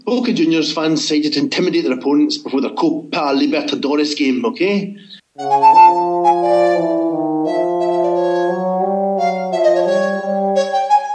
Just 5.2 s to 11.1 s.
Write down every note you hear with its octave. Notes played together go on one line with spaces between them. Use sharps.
C#3 F#5
G#5
A5
F3 A5
G#5
D5
E3
D#3
F3 E5
E5
E5
D5
C#5
F#3
G3
F#3 F5
F3 E5
D#5
C#5
G3 C#5
G3
C#5
G5
G#5